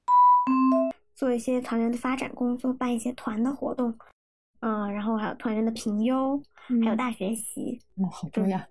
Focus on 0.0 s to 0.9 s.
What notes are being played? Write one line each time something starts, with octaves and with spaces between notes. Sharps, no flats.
B5
C4
E5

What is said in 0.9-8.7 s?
做一些团员的发展工作，办一些团的活动，嗯，然后还有团员的评优，还有大学习，哦，好重要。